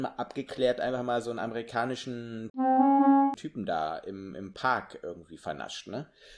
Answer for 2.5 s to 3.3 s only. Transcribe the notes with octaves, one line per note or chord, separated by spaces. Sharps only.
C4
C#4
C#4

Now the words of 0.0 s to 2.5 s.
mal abgeklärt einfach mal so einen amerikanischen